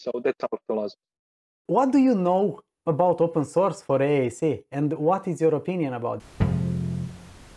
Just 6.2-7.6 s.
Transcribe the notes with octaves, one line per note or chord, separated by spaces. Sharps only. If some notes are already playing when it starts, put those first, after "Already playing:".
F2 C3 F3 G#3